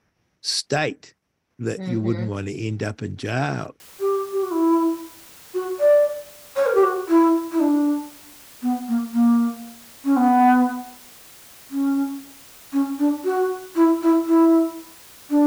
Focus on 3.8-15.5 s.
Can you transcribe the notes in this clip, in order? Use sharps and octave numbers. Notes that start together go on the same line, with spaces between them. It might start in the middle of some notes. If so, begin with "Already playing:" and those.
G4
G4
F#4
E4
F#4
D5
C#5
A#4
G4
F#4
E4
E4
D4
B3
A#3
A#3
C#4
B3
C#4
C#4
D4
F#4
E4
E4
E4
D4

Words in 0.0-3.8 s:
state that mm-hmm. you wouldn't mm-hmm. want to end up in jail